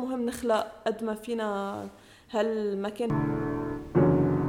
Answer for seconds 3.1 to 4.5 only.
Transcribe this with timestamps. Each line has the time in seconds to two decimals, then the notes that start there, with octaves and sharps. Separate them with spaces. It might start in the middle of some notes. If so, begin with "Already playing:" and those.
Already playing: E1 D2 D3 A3 E4
3.95 F#1 E2 D3 F#3 C#4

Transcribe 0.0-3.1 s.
مهم نخلق قد ما فينا هالمكان